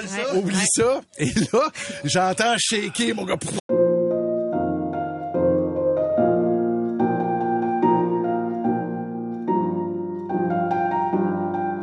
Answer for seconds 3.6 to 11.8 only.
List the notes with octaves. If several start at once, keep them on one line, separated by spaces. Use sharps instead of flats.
A#2 F3 C5
D#5
F2 D#3 F5
F5
F2 D#3 C5
C5
D#5
A#2 F3 F5
A#2 F3 G5
G5
G5
G5
A#2 F3 A#5
F5
A#2 F3 G5
G2 F3 A#5
G2 F3 G5
F5
G5
A#5
G2 F3 G5
G5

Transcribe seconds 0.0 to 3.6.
Oublie ça. Et là, j'entends shaker, mon gars.